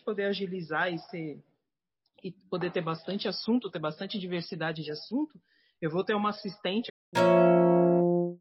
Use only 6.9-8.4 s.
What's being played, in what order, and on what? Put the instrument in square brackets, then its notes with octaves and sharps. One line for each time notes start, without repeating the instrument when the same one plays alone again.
[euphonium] F3 [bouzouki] A#3 C#4 E5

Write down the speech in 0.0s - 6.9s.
poder agilizar e, ser, e poder ter bastante assunto, ter bastante diversidade de assunto, eu vou ter uma assistente